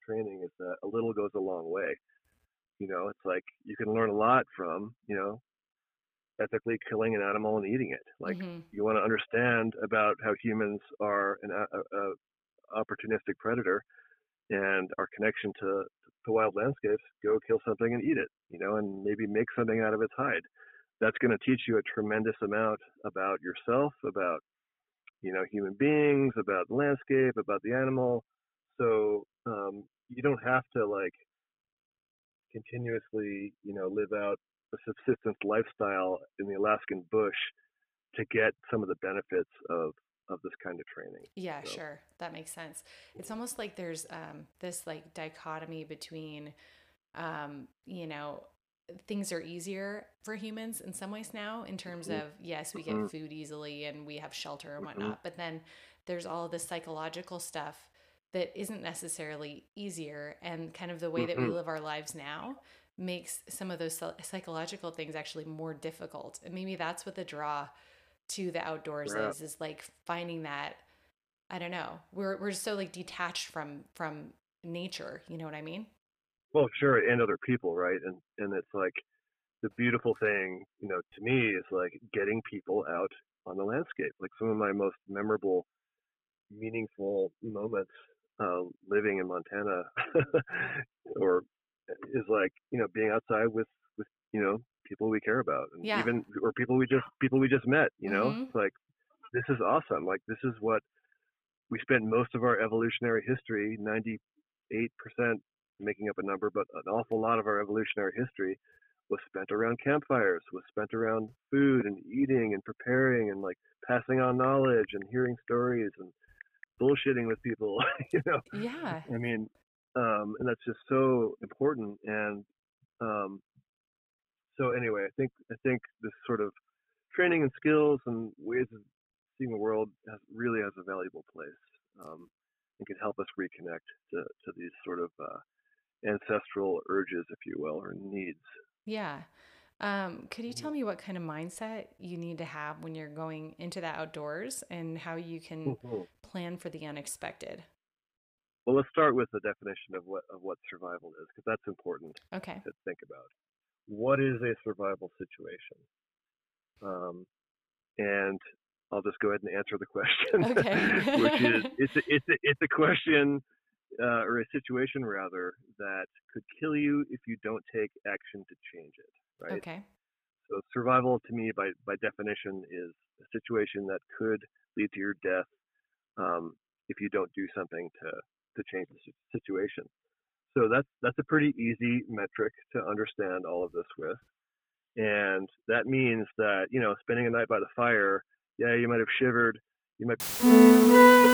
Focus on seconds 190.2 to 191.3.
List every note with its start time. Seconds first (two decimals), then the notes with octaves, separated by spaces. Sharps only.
190.42 A3 B3
190.86 B3 B4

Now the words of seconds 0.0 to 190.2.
training, is that a little goes a long way. You know, it's like you can learn a lot from you know ethically killing an animal and eating it. Like mm-hmm. you want to understand about how humans are an a, a opportunistic predator and our connection to, to wild landscapes. Go kill something and eat it, you know, and maybe make something out of its hide. That's going to teach you a tremendous amount about yourself, about you know human beings, about the landscape, about the animal. So um, you don't have to like continuously, you know, live out a subsistence lifestyle in the Alaskan bush to get some of the benefits of of this kind of training. Yeah, so. sure. That makes sense. It's almost like there's um, this like dichotomy between, um, you know, things are easier for humans in some ways now in terms mm-hmm. of yes we get mm-hmm. food easily and we have shelter and mm-hmm. whatnot but then there's all this psychological stuff that isn't necessarily easier and kind of the way that we live our lives now makes some of those psychological things actually more difficult. And maybe that's what the draw to the outdoors yeah. is is like finding that I don't know. We're we're so like detached from from nature, you know what I mean? Well, sure, and other people, right? And and it's like the beautiful thing, you know, to me is like getting people out on the landscape. Like some of my most memorable, meaningful moments uh, living in Montana, or is like you know being outside with with you know people we care about, and Yeah. even or people we just people we just met. You know, Mhm. it's like this is awesome. Like this is what we spent most of our evolutionary history, ninety eight percent, making up a number, but an awful lot of our evolutionary history was spent around campfires, was spent around food and eating and preparing and like passing on knowledge and hearing stories and bullshitting with people, you know. Yeah. I mean, um, and that's just so important. And um, so anyway, I think I think this sort of training and skills and ways of seeing the world has, really has a valuable place um, and can help us reconnect to, to these sort of uh, ancestral urges, if you will, or needs. Yeah. Um, could you tell me what kind of mindset you need to have when you're going into the outdoors and how you can Mhm. plan for the unexpected? Well, let's start with the definition of what of what survival is, because that's important Okay. to think about. What is a survival situation? Um, and I'll just go ahead and answer the question, Okay. which is it's a, it's a, it's a question uh, or a situation rather that could kill you if you don't take action to change it. Right. Okay. So survival to me, by by definition, is a situation that could lead to your death um, if you don't do something to to change the situation. So that's that's a pretty easy metric to understand all of this with, and that means that you know spending a night by the fire, yeah, you might have shivered, you might